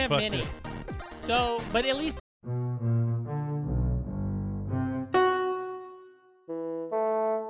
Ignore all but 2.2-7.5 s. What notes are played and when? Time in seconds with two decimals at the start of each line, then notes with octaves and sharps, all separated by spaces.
2.44 B2
2.79 A#2
3.25 D3
3.62 B1
4.04 G1
4.68 C3
5.14 F#4
6.49 E3
6.92 A3